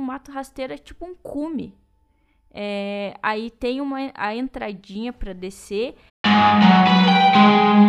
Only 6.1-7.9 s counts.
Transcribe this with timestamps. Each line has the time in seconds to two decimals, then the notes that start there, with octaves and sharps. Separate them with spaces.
6.26 G#2
6.62 F#3
6.87 B4
7.08 G5
7.35 G#3